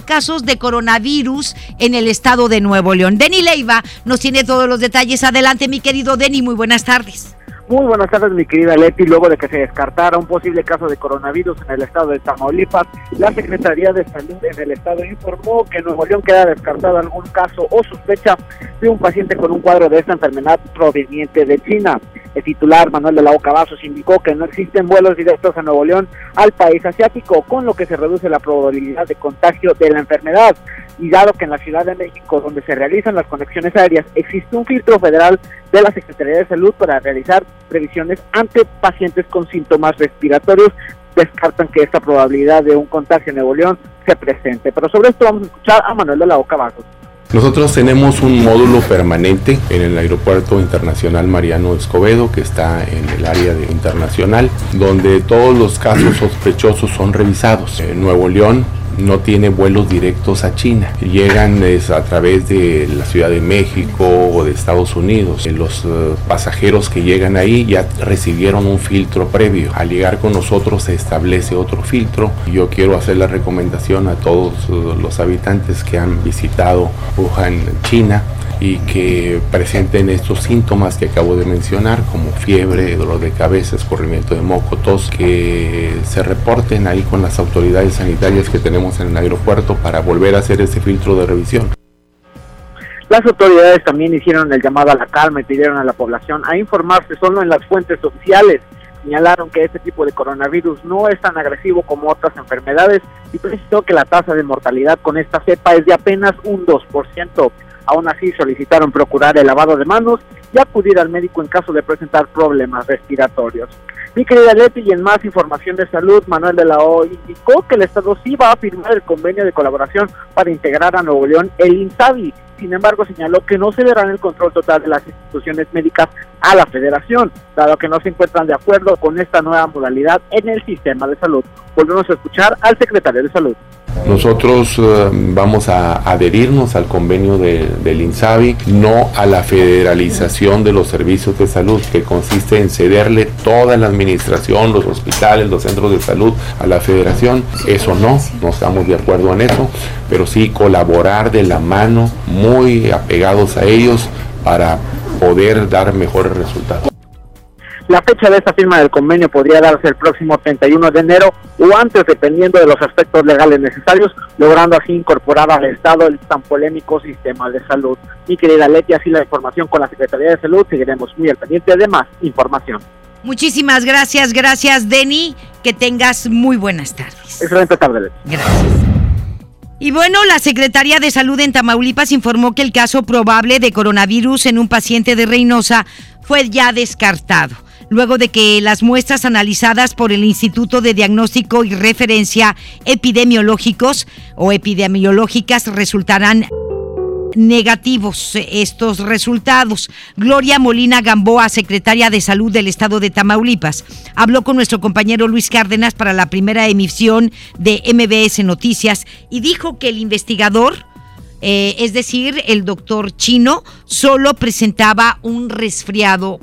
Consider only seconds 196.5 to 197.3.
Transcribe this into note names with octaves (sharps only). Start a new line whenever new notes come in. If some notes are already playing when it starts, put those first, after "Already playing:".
Already playing: D#2 D3 G3 A4 B4 C5
G4
F#4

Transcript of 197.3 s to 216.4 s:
negativos estos resultados. Gloria Molina Gamboa, secretaria de Salud del Estado de Tamaulipas, habló con nuestro compañero Luis Cárdenas para la primera emisión de MBS Noticias y dijo que el investigador eh, es decir, el doctor chino solo presentaba un resfriado